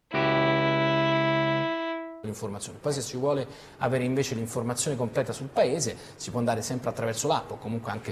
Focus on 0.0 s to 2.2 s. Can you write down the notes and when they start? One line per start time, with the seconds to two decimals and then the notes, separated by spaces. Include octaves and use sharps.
0.14 C#2 E4 F#4 G4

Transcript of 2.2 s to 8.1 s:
l'informazione. Poi se si vuole avere invece l'informazione completa sul paese si può andare sempre attraverso l'app o comunque anche